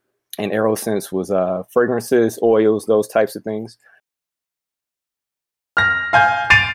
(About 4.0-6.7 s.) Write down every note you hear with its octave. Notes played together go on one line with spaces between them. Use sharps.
F6 A#6
F5 G#5 G6
A6 C7 D7 D#7 F7